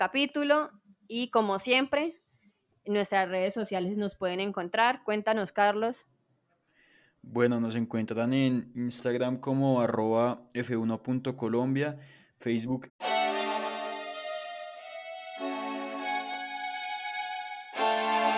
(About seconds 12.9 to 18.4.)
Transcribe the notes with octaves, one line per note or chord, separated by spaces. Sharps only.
A3 D4 G4 E5 F#5
D#5 F5
D#5 F5
E5 F#5
A3 C#4 F#4
F#5 G#5
F#5 G#5
A3 D4 F4 A4 F5 G5